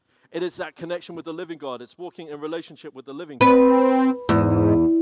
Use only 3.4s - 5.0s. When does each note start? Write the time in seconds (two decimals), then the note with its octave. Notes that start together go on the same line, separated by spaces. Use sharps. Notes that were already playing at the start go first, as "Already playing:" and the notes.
3.41 C4 B4
4.29 E2 G#2